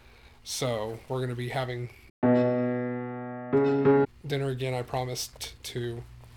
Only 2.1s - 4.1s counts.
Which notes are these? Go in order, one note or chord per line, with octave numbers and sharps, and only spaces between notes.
B2
C#3
C#3